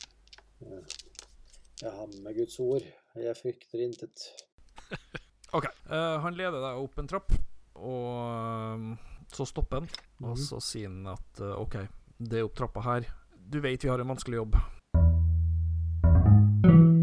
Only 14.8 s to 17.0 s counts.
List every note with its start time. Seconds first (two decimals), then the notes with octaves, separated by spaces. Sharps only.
14.95 E2
16.04 E2
16.15 F#2
16.26 G#2
16.64 F#3
16.69 E3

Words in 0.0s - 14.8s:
Jeg har med Guds ord. Jeg frykter intet. OK. Uh, han leder deg opp en trapp, og eh, så stopper han. Og så sier han at uh, OK, det opp trappa her. Du vet vi har en vanskelig jobb,